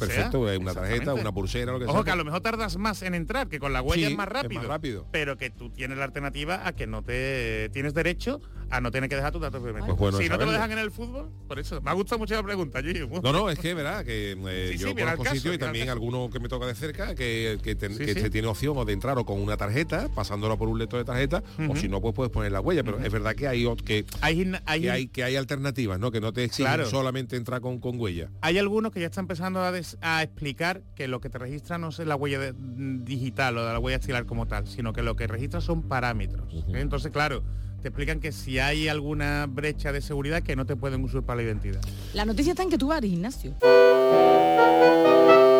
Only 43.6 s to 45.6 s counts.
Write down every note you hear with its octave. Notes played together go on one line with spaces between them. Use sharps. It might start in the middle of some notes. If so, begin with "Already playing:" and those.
C3 B4
E2
E3 A#4
B4
C3 D#5
E5